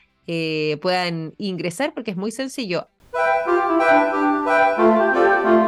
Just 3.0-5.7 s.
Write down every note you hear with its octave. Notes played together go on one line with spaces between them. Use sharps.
B4 E5 G5
F4 G4
E4
B4 E5 G5
D4
D4 G4
B4 E5 G5
A3 F4
G4
C4 F4 A4 D5
G4
A3 F4